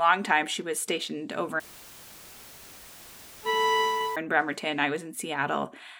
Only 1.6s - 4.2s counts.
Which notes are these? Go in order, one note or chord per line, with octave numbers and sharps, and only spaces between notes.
A4 B5